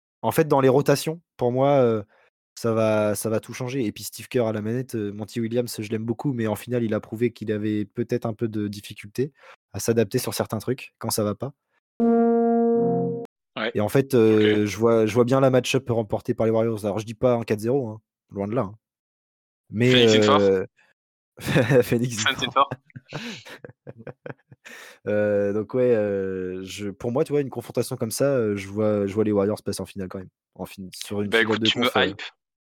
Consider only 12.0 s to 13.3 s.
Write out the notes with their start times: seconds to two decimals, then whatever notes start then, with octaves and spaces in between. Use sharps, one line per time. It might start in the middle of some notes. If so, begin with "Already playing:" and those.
Already playing: A#3
12.73 C3 F3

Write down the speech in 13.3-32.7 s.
Et en fait, je, vois, je vois bien la match-up remportée par les Warriors. Alors, je dis pas un 4-0, hein, loin de là. Hein. Mais. Phoenix euh, donc ouais, je, pour moi, tu vois, une confrontation comme ça, je vois, je vois les Warriors passer en finale quand même. En fin, sur une bah, écoute, tu me hype.